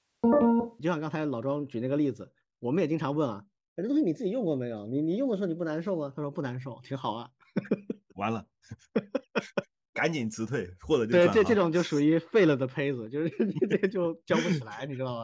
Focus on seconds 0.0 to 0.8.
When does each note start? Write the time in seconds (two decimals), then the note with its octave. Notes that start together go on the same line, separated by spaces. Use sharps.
0.24 A#3
0.32 D4
0.41 A#3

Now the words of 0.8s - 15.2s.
就像刚才老庄举那个例子，我们也经常问啊，这东西你自己用过没有？你你用的时候你不难受吗？他说不难受，挺好啊。完了，赶紧辞退或者就对这这种就属于废了的胚子，就是这个就教不起来，你知道吗？